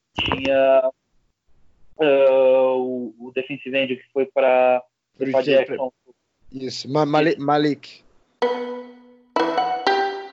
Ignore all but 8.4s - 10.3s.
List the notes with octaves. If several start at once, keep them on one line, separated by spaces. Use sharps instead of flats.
B3
E3 E4
F#5
G4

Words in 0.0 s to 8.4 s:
tinha uh, o, o defensive end que foi para Jackson, isso, Ma Malik. Malik,